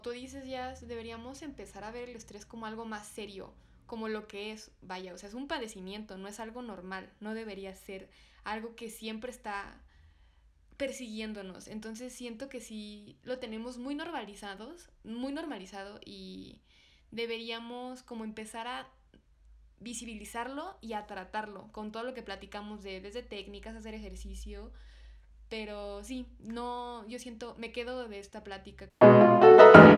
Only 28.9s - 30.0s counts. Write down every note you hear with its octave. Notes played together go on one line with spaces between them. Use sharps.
B2 G#3
F4
F#4 A4
A4 B4 D#5 E5 A#5
A1 D2 E3 G#3 F6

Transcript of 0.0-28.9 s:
tú dices ya deberíamos empezar a ver el estrés como algo más serio, como lo que es, vaya, o sea, es un padecimiento, no es algo normal, no debería ser algo que siempre está persiguiéndonos. Entonces siento que sí lo tenemos muy normalizados, muy normalizado y deberíamos como empezar a visibilizarlo y a tratarlo con todo lo que platicamos de desde técnicas, hacer ejercicio, pero sí, no, yo siento, me quedo de esta plática